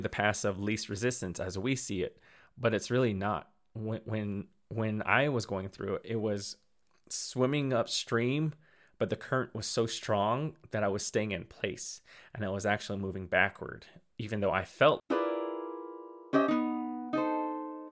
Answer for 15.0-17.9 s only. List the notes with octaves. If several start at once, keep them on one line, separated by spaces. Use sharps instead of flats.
E4 F4 G#4 A#4 B4 D5
C#4 G4 C5 D#5 E5
B3 D#4
D#4 A4 C5